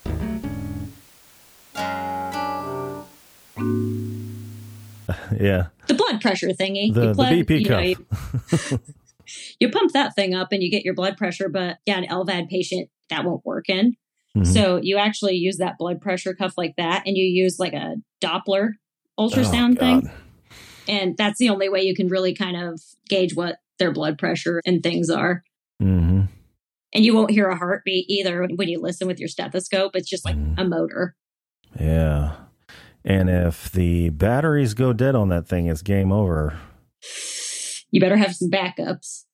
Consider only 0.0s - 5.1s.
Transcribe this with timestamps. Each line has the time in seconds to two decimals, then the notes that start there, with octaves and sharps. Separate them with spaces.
0.06 D#1 G#1 D#2
0.19 C2 F#3 A3
0.43 E1 G#2 D3 C#4
1.75 F#2 G#3 C#4 F5
2.32 C#4 D4 B5
2.61 C3
3.57 G#2 A#3 C4 D4 F#4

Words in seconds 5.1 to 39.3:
yeah. The blood pressure thingy. The, the BP cuff. Know, you, you pump that thing up and you get your blood pressure, but yeah, an LVAD patient, that won't work in. Mm-hmm. So you actually use that blood pressure cuff like that and you use like a Doppler ultrasound oh, thing. And that's the only way you can really kind of gauge what their blood pressure and things are. Mm-hmm. And you won't hear a heartbeat either when you listen with your stethoscope. It's just like mm. a motor. Yeah. And if the batteries go dead on that thing, it's game over. You better have some backups.